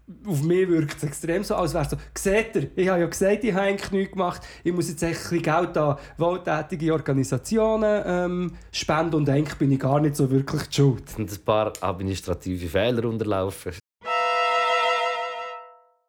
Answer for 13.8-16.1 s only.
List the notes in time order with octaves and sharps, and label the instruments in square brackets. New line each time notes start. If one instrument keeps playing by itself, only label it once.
[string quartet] B4 E5 F5 A#5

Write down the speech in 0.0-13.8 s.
auf mich wirkt es extrem so, als wäre es so, seht ihr, ich habe ja gesagt, ich habe eigentlich nichts gemacht, ich muss jetzt echt ein Geld an wohltätige Organisationen ähm, spenden und eigentlich bin ich gar nicht so wirklich die schuld. Sind ein paar administrative Fehler unterlaufen.